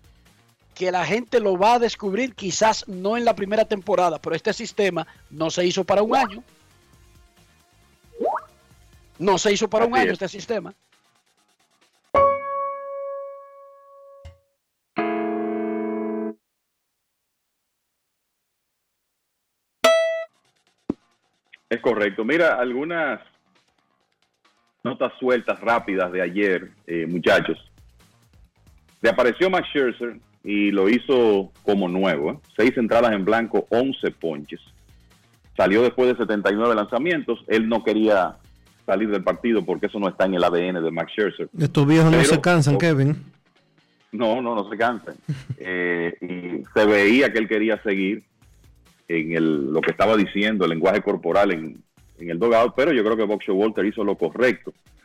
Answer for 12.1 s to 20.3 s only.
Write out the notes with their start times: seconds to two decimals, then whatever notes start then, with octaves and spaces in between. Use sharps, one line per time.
12.15 C#5 C#6
14.98 A3 E4 G#4 F5
19.84 E5